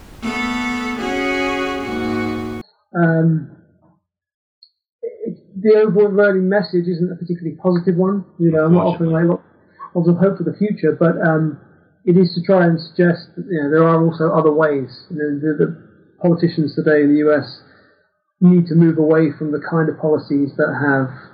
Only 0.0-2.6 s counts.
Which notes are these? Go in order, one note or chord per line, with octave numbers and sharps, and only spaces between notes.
A3 B3 A4
C#4 F#4 G#4
G#2 A#3 F#4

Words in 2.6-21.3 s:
Um, the overriding message isn't a particularly positive one. You know, I'm not offering like lots of hope for the future, but um, it is to try and suggest that you know, there are also other ways. You know, the, the politicians today in the US need to move away from the kind of policies that have